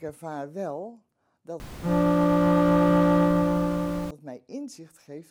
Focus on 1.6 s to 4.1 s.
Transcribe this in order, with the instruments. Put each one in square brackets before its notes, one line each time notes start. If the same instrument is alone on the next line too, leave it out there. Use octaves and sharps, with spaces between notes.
[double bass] F3 D4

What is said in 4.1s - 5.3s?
het mij inzicht geeft